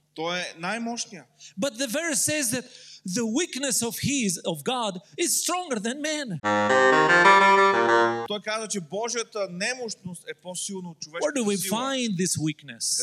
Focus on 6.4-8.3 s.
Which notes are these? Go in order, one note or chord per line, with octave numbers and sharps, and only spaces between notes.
G#2
C3
D#3
F3
G3
G3
G3
A#2
A#2